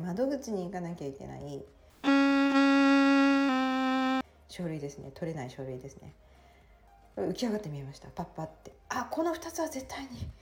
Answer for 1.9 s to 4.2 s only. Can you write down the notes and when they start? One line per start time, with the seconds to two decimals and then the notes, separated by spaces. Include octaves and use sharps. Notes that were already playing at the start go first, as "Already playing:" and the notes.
2.05 C#4
2.53 C#4
3.49 C4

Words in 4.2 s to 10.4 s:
書類ですね。取れない書類ですね。浮き上がって見えました。パッパって。あこの2つは絶対に。